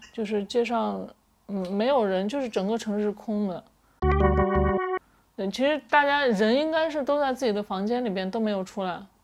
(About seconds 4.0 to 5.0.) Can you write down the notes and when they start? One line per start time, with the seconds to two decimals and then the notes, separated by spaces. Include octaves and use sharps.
4.02 D2 F#4
4.12 G4
4.20 G3 F#4
4.38 G3
4.55 D2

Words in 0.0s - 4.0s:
就是街上嗯没有人，就是整个城市空的。